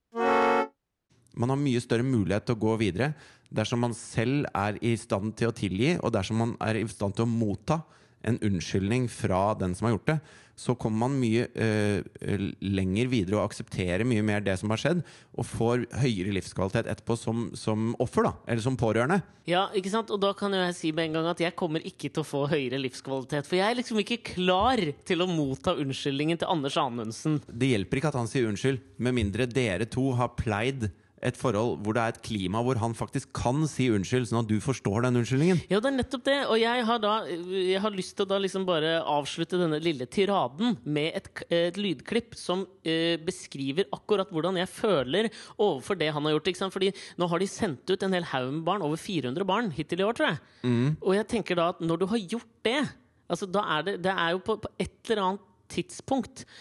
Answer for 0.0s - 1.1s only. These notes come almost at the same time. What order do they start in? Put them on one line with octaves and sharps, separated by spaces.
A#3 F#4 C#4 A4